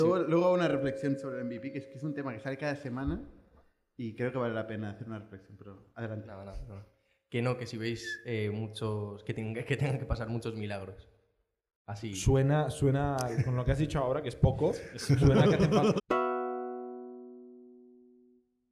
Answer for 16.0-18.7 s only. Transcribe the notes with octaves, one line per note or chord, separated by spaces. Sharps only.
B3 F#4 E5 F5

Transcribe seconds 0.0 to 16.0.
luego, luego una reflexión sobre el MVP, que es, que es un tema que sale cada semana y creo que vale la pena hacer una reflexión, pero adelante. Nada, nada. Que no, que si veis eh, muchos. Que tengan, que tengan que pasar muchos milagros. Así. Suena, suena, con lo que has dicho ahora, que es poco, suena que hacen falta,